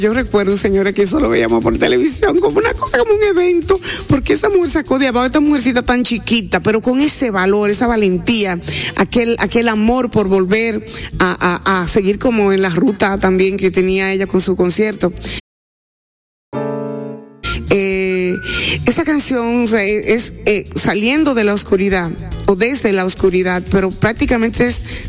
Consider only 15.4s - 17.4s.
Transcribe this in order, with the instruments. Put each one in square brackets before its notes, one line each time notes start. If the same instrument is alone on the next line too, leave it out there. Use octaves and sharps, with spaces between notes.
[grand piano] C#3 A3 A4 D5 G#5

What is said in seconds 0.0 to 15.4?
Yo recuerdo, señora, que eso lo veíamos por televisión como una cosa, como un evento, porque esa mujer sacó de abajo, esta mujercita tan chiquita, pero con ese valor, esa valentía, aquel, aquel amor por volver a, a, seguir como en la ruta también que tenía ella con su concierto.